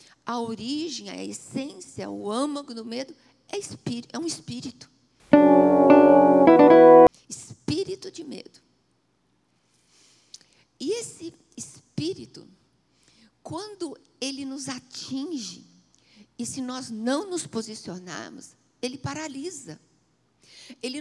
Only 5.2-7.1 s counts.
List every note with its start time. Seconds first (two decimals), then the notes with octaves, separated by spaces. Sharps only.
5.33 F#2 C#3 F#3 C#4 D4
5.90 D4
6.47 E3 B3 E4 F#4 B4
6.59 D4
6.70 E4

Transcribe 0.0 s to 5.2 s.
a origem, a essência, o âmago do medo é, espírito, é um espírito